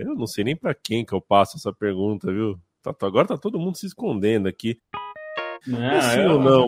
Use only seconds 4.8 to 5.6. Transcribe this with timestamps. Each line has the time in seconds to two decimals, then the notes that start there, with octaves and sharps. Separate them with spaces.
4.94 G#4 B5
5.16 D#5
5.38 F4 A#4 C#5